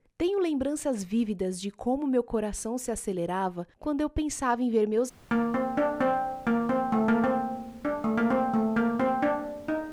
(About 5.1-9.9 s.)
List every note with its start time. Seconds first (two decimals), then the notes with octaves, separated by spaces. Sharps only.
5.31 A#3
5.54 C4
5.77 D4
6.01 C4
6.47 A#3
6.69 C4
6.92 A3
7.08 A#3
7.24 C4
7.85 D4
8.04 A3
8.18 A#3
8.30 C4
8.54 A3
8.76 A#3
9.00 C4
9.22 D4
9.68 D#4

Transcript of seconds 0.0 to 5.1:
Tenho lembranças vívidas de como meu coração se acelerava quando eu pensava em ver meus